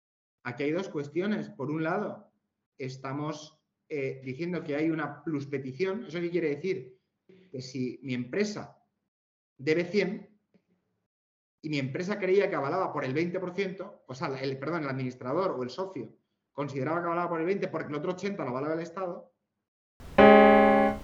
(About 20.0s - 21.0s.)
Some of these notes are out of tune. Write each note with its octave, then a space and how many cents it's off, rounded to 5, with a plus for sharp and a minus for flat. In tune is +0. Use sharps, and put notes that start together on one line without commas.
G#3 +20 C#4 +0 G4 +0